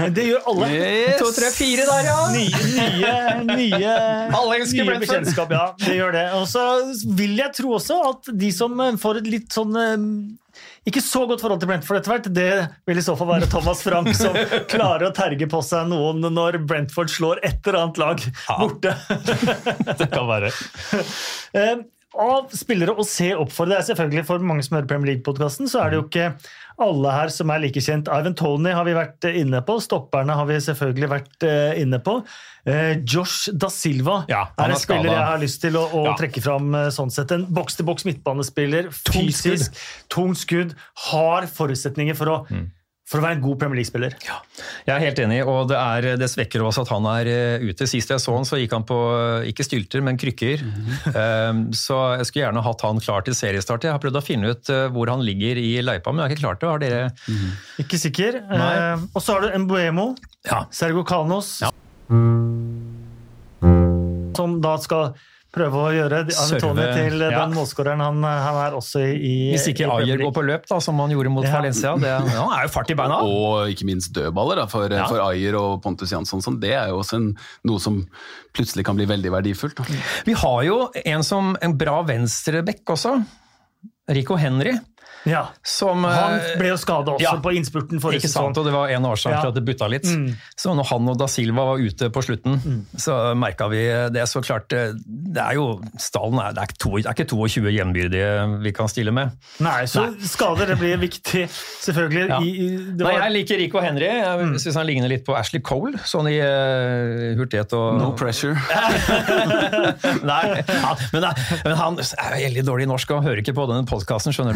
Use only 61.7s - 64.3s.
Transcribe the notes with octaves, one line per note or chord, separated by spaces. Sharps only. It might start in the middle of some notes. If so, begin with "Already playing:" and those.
A#2
F2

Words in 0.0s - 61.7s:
Det gjør alle. En, to, tre, fire der, ja! Nye, nye, nye, nye bekjentskap. Ja, det gjør det. Og så vil jeg tro også at de som eh, får et litt sånn eh, ikke så godt forhold til Brentford etter hvert, det vil i så fall være Thomas Frank som klarer å terge på seg noen når Brentford slår et eller annet lag borte. Det kan være. Av spillere å se opp for, det er selvfølgelig for mange som hører Premier League-podkasten, så er det jo ikke alle her som er like kjent. Ivan Tony har vi vært eh, inne på, stopperne har vi selvfølgelig vært eh, inne på. Eh, Josh da Silva Ja, er en spiller jeg har lyst til å, å Ja. trekke fram sånn sett. En boks-til-boks midtbanespiller, Tungt skudd. Tung skudd, har forutsetninger for å, Mm. For å være en god Premier League-spiller. Ja, Jeg er helt enig, og det, er, det svekker også at han er eh, ute. Sist jeg så han, så gikk han på eh, ikke stylter, men krykker. Um, så jeg skulle gjerne hatt han klar til seriestart. Jeg har prøvd å finne ut eh, hvor han ligger i løypa, men jeg har ikke klart det. Har dere Ikke sikker. Eh, og så har du Mbuemo. Ja. Sergio Canos, Ja.